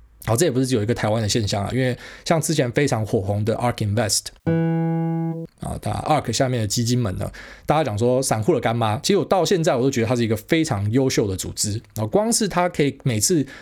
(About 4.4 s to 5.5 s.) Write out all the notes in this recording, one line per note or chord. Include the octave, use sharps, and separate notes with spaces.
E3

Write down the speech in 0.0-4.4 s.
好，这也不是只有一个台湾的现象啊，因为像之前非常火红的 ARK Invest。